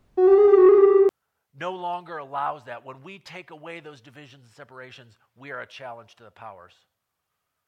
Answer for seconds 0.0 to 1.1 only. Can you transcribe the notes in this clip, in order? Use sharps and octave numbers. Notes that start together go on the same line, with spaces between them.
F#4
G4
G#4
G4
F#4
G#4
G4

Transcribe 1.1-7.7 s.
no longer allows that. When we take away those divisions and separations, we are a challenge to the powers.